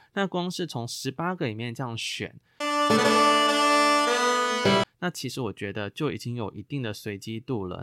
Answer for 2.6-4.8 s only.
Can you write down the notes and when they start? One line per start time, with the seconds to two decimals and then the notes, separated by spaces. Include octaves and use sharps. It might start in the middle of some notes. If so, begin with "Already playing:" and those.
Already playing: D4
2.89 A3 D4
2.98 B3
3.04 D4
3.48 D4
4.07 B3
4.65 G3 E4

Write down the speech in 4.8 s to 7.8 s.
那其实我觉得就已经有一定的随机度了。